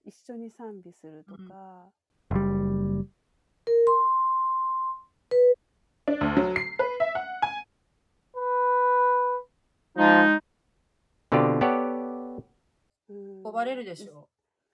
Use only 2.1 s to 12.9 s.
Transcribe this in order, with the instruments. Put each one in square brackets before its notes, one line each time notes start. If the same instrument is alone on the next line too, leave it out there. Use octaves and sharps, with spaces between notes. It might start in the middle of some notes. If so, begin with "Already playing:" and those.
[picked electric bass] F#1 G3
[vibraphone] A#4
C6
B4
[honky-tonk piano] D4
D2
F#3
C7
B4
E5
F#5
G#5
[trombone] B4
[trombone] F3 [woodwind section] G#3 D#4
[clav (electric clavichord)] B2 D3 C4 F4 G4 D5
B3 G4 A4 C#5 D5 F#5